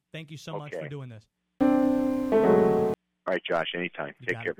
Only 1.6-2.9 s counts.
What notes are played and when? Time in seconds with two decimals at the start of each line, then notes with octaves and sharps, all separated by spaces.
1.61 C4 D4
2.32 A3
2.44 F#3 G#3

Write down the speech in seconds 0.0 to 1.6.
Thank you so okay. much for doing this.